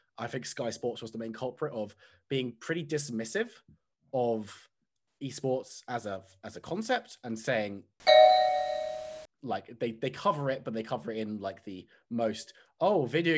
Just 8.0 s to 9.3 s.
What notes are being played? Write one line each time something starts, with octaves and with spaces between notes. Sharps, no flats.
D5 D#5 F#5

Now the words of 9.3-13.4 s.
like they they cover it, but they cover it in like the most oh video